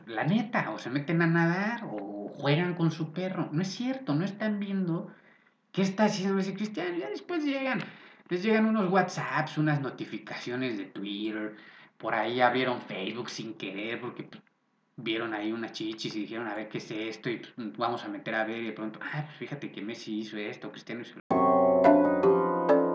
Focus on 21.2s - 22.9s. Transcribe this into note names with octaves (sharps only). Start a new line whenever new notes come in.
F#2 C3 C#6
D4 B4 E5 F5
D#4
F3 G4
C#4 A4 D5